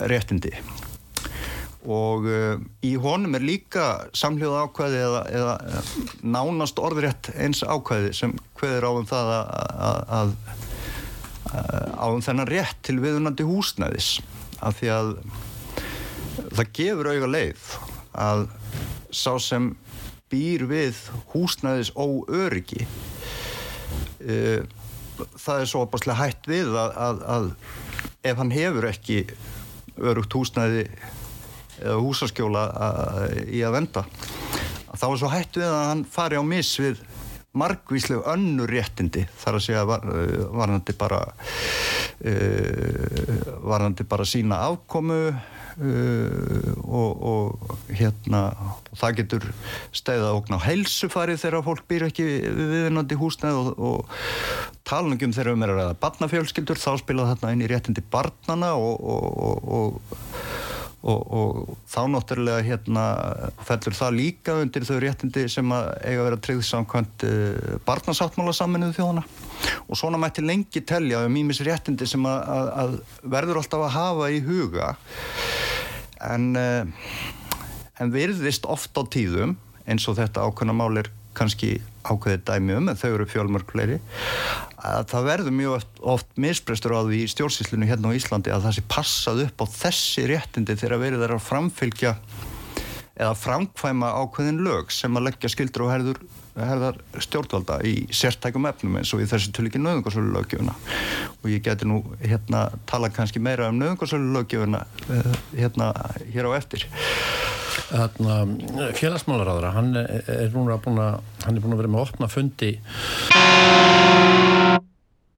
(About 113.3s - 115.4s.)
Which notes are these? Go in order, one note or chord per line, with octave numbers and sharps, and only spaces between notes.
F#3 F4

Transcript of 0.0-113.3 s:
réttindi. Og uh, í honum er líka samljóða ákvæði eða, eða nánast orðrétt eins ákvæði sem hveður á um það að, að á um þennan rétt til viðunandi húsnæðis. Af því að það gefur auga leið að sá sem býr við húsnæðis óöryggi. Uh, það er svo opaslega hætt við að, að, að ef hann hefur ekki örugt húsnæði eða húsaskjóla að, í að venda þá er svo hætt við að hann fari á mis við margvísleg önnur réttindi þar að segja var, eh, varðandi bara varðandi bara sína afkomu uh, og, og hérna og það getur stæða okn á helsufari þegar fólk býr ekki viðvinnandi húsnæð og, og talningum þegar um er að barnafjölskyldur þá spila þarna inn í réttindi barnana og, og og, þá náttúrulega hérna fellur það líka undir þau réttindi sem að eiga að vera tryggð samkvæmt uh, barnasáttmála saminuðu þjóðana og svona mætti lengi telja um ímis réttindi sem að, að, að verður alltaf að hafa í huga. En uh, en virðist oft á tíðum eins og þetta ákveðna mál er kannski ákveðið dæmi um en þau eru fjölmörgleiri að það verður mjög oft, oft misbrestur á því í stjórnsýslinu hérna á Íslandi að það sé passað upp á þessi réttindi þegar verið þeirra að framfylgja eða framkvæma ákveðin lög sem að leggja skildur og herður, herðar stjórnvalda í sérstækum efnum eins og í þessu til ekki nöðungarsölu lögjöfuna og ég geti nú hérna tala kannski meira um nöðungarsölu lögjöfuna eh, hérna hér á eftir. Félagsmálaráðara hann er núna búin að hann er búin að vera með opna fundi